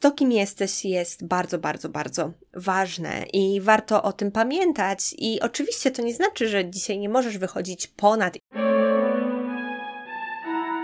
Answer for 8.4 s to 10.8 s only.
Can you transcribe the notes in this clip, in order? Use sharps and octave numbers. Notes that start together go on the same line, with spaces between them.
A3 C4 C#5 D5
B3
G#5
A5
E4 F#5 A#5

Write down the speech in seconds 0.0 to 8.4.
to, kim jesteś, jest bardzo, bardzo, bardzo ważne i warto o tym pamiętać. I oczywiście to nie znaczy, że dzisiaj nie możesz wychodzić ponad